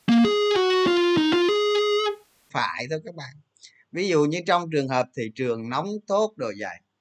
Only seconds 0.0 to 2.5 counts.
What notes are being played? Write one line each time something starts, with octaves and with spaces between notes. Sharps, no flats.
A#3
G#4
F#4
F4
D#4
F4
G#4